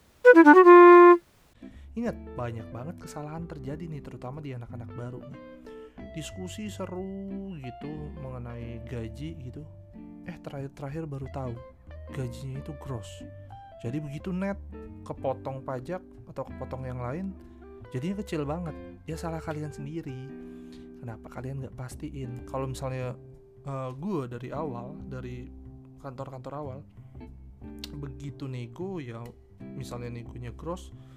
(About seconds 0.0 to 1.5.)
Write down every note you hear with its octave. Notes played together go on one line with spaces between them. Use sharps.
B4
E4
D4
F#4
F4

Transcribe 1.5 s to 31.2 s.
Ingat, banyak banget kesalahan terjadi nih, terutama di anak-anak baru. Diskusi seru gitu mengenai gaji gitu. Eh, terakhir-terakhir baru tahu gajinya itu gross. Jadi begitu net kepotong pajak atau kepotong yang lain, jadinya kecil banget. Ya salah kalian sendiri. Kenapa kalian nggak pastiin? Kalau misalnya uh, eh, gue dari awal dari kantor-kantor awal begitu nego ya misalnya negonya gross